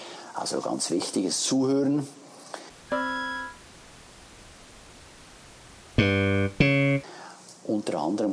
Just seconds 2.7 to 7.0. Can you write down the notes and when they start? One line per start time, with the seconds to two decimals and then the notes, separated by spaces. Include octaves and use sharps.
2.92 C4 D5 B5 E6 F6 G#6
5.98 G2
6.60 C#3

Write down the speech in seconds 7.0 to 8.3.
Unter anderem